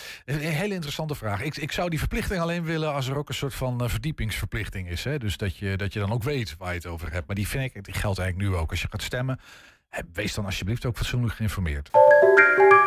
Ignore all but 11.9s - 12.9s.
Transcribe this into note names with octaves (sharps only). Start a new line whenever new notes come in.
C5 D5 A5
D5 G#6
F#4 G4 E5
F6 G6 G#6 A#6 C7 D7
G4 G#5
D6 G#6 D7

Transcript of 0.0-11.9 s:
Een hele interessante vraag. Ik, ik zou die verplichting alleen willen als er ook een soort van eh, verdiepingsverplichting is. Hè? Dus dat je, dat je dan ook weet waar je het over hebt. Maar die vind ik, die geldt eigenlijk nu ook. Als je gaat stemmen, wees dan alsjeblieft ook fatsoenlijk geïnformeerd.